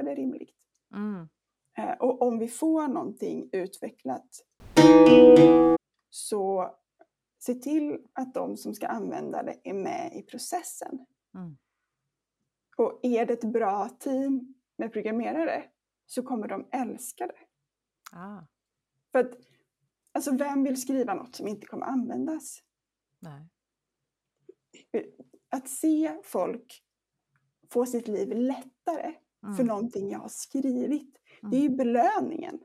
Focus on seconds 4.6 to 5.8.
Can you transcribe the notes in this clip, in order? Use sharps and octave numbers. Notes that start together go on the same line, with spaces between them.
E3 D#4
B3
E3